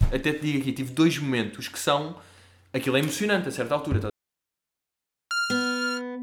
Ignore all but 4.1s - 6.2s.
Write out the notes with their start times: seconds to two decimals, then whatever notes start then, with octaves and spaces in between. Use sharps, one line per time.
5.31 F6
5.50 B3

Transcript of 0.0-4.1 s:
até te digo aqui, tive dois momentos que são. Aquilo é emocionante a certa altura, tá?